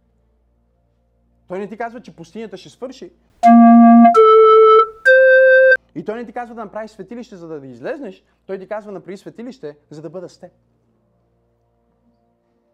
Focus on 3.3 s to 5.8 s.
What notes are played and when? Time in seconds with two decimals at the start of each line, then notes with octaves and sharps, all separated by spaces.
3.45 A#3
4.16 A4
5.06 C5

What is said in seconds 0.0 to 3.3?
Той не ти казва, че пустинята ще свърши.